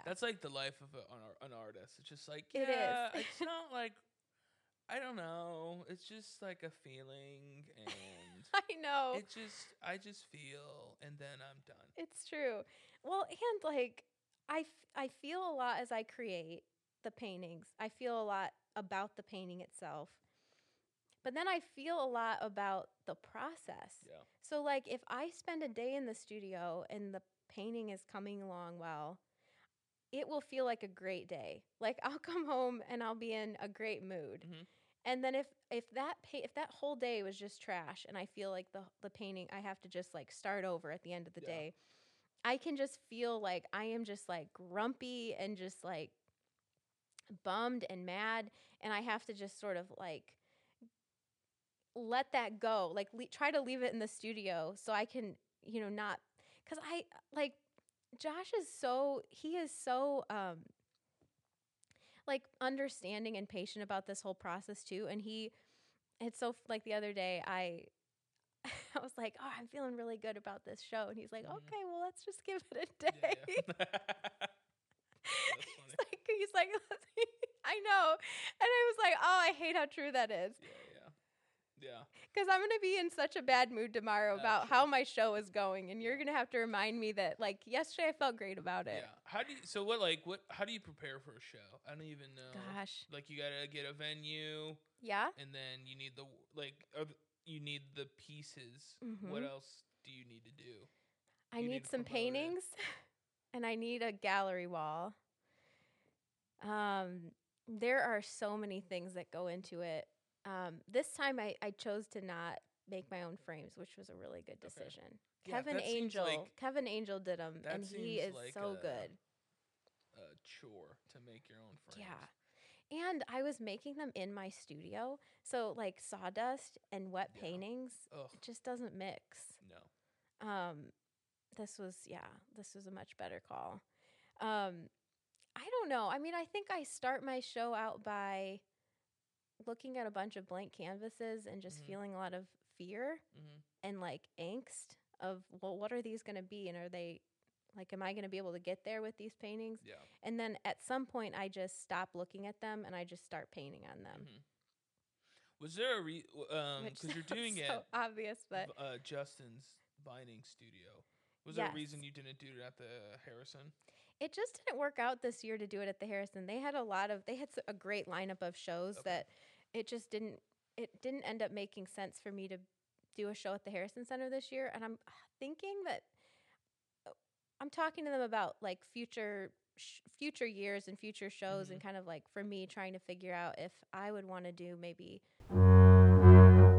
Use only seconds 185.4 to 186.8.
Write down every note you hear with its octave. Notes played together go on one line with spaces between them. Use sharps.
F#2
F#2